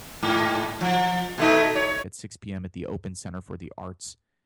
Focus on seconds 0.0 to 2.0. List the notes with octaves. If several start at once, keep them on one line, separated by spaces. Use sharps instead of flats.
G#2
F3
B2 A3 D#4
C#5